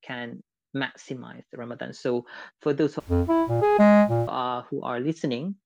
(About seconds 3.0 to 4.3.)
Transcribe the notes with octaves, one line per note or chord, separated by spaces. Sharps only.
F2
E4
A#2
G#4
G#3
A#2